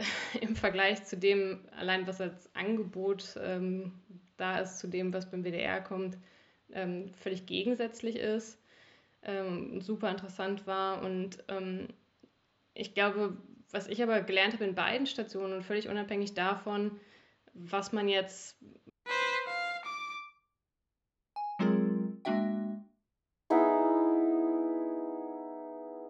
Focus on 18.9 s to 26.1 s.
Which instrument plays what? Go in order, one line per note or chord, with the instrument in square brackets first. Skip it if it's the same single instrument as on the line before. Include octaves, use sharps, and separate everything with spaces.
[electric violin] B4 C5
F5
D6
[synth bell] G#5
F#3 G#3 C4 F4 G#4 A#4
G#3 A#3 D4 F#4 E5 G5
[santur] B3 D#4 E4 G#4